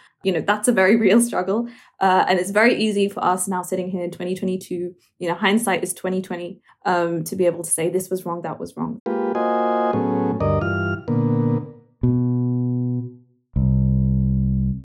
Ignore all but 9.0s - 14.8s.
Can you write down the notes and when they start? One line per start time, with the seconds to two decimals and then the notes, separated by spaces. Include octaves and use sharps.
9.06 G#3 A#3 F4 G4 B4
9.35 A#3 F4 F#4 C5 D#5 G#5
9.93 A2 F#3 A3 B3 C#4 G#4
10.40 D2 G2 A#4 D5 D#5
10.61 G2 E3 F4 F6
11.08 A#2 D3 A#3 B3
12.03 B2
13.56 C2